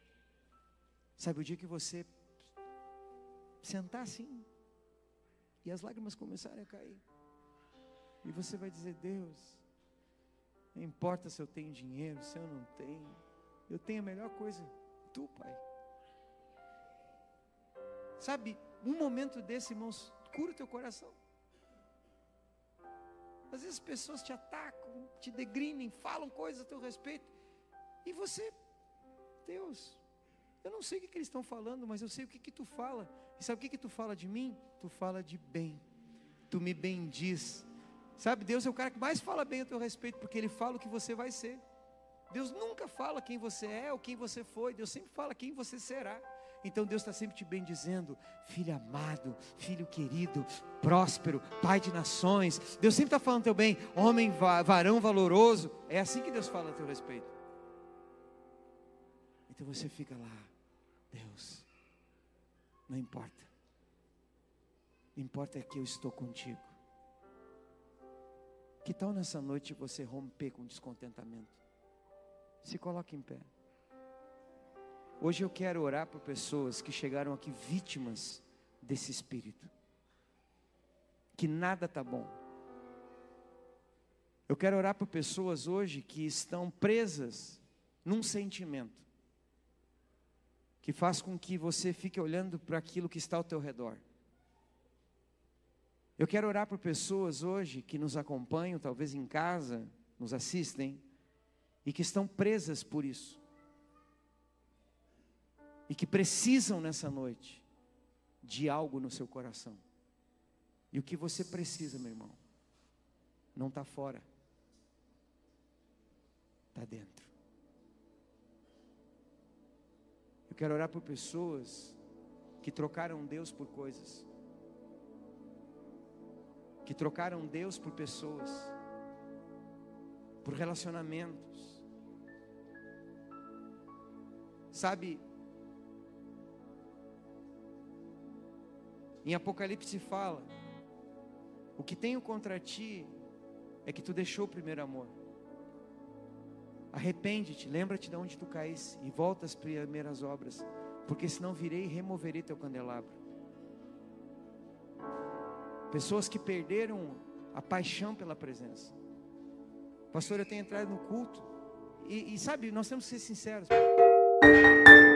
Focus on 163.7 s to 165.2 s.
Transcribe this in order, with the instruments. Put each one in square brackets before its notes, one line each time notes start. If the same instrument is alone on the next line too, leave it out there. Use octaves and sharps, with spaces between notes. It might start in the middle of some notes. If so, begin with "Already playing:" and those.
Already playing: [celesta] G4 A#4 F5
G4 A#4 F5
[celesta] D4 A4 D5 [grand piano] A#6
[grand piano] A#6
[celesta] D4 A4 D5 [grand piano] A6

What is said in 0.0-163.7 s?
Sabe, o dia que você sentar assim e as lágrimas começarem a cair, e você vai dizer: Deus, não importa se eu tenho dinheiro, se eu não tenho, eu tenho a melhor coisa, tu, Pai. Sabe, um momento desse, irmãos, cura o teu coração. Às vezes as pessoas te atacam, te degrinem, falam coisas a teu respeito. E você, Deus, eu não sei o que, que eles estão falando, mas eu sei o que, que tu fala. E sabe o que, que tu fala de mim? Tu fala de bem. Tu me bendiz. Sabe, Deus é o cara que mais fala bem a teu respeito, porque Ele fala o que você vai ser. Deus nunca fala quem você é ou quem você foi, Deus sempre fala quem você será. Então Deus está sempre te bendizendo, filho amado, filho querido, próspero, pai de nações. Deus sempre está falando teu bem, homem, varão valoroso. É assim que Deus fala a teu respeito. Então você fica lá, Deus, não importa. Importa é que eu estou contigo. Que tal nessa noite você romper com descontentamento? Se coloque em pé. Hoje eu quero orar por pessoas que chegaram aqui vítimas desse espírito. Que nada está bom. Eu quero orar por pessoas hoje que estão presas num sentimento que faz com que você fique olhando para aquilo que está ao teu redor. Eu quero orar por pessoas hoje que nos acompanham, talvez em casa, nos assistem, e que estão presas por isso e que precisam nessa noite de algo no seu coração. E o que você precisa, meu irmão, não está fora, está dentro. Eu quero orar por pessoas que trocaram Deus por coisas, que trocaram Deus por pessoas, por relacionamentos. Sabe, em Apocalipse fala: o que tenho contra ti é que tu deixou o primeiro amor. Arrepende-te, lembra-te de onde tu caísse e volta às primeiras obras, porque senão virei e removerei teu candelabro. Pessoas que perderam a paixão pela presença. Pastor, eu tenho entrado no culto e, e sabe, nós temos que ser sinceros.